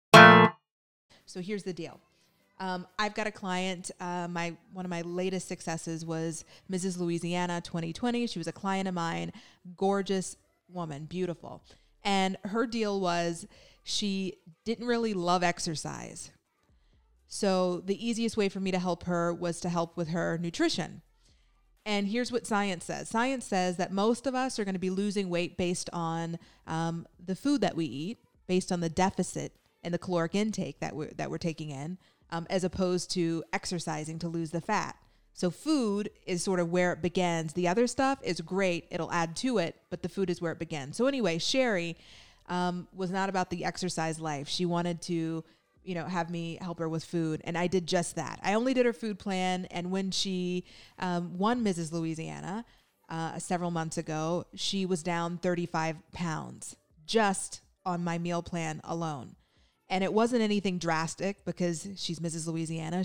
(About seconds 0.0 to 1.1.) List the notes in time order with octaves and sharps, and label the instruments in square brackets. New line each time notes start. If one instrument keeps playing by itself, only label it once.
[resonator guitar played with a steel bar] A#2 F3 A3